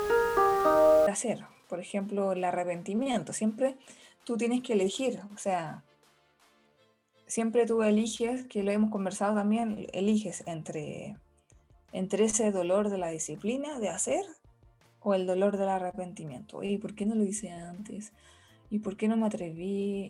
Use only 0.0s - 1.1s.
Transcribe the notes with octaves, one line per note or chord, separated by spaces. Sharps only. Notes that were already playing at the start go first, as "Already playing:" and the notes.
Already playing: G#4
A#4
G4
D#4